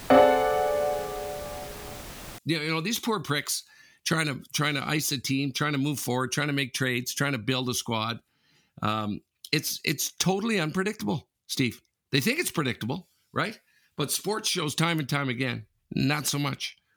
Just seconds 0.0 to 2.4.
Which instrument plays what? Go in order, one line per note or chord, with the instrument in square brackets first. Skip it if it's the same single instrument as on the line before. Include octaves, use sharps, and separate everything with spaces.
[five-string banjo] C4 A4 [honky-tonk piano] G#4 D5 F#5